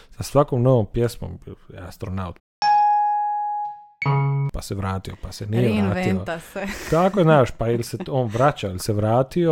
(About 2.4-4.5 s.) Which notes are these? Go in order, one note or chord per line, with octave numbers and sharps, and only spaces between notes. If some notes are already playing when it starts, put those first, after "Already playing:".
G#5
C#3 C#7